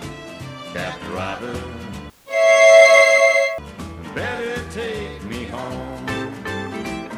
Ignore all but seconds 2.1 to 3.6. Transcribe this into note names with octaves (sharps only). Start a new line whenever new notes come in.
C#5 E5 C7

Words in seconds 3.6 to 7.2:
better take me home.